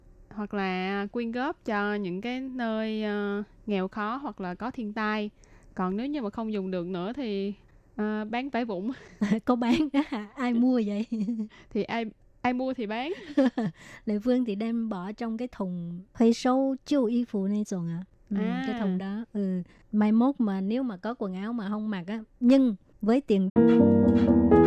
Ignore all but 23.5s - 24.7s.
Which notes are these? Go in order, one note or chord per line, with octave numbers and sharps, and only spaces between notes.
E3 A#3
G2
E2
E2
E3 G#4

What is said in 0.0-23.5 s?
Hoặc là quyên góp cho những cái nơi uh, nghèo khó hoặc là có thiên tai. Còn nếu như mà không dùng được nữa thì uh, bán vải vụn. Có bán đó hả? Ai mua vậy? thì ai ai mua thì bán. Lệ Phương thì đem bỏ trong cái thùng hồi sâu chiêu y phụ này rồi à. Ừ, À. cái thùng đó ừ. mai mốt mà nếu mà có quần áo mà không mặc á nhưng với tiền